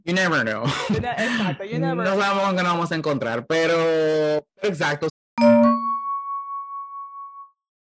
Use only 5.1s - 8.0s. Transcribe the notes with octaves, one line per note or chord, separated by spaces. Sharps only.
A#3 D5
C#6